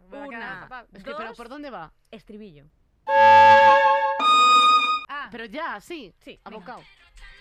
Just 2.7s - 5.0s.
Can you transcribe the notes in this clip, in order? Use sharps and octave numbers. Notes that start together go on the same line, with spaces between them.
C#5 A5
D#6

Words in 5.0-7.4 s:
Ah, Pero ya, sí. Sí, Abocado.